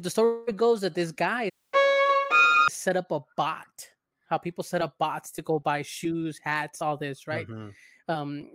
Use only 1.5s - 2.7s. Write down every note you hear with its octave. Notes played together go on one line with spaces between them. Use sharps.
C#5
D#6 F6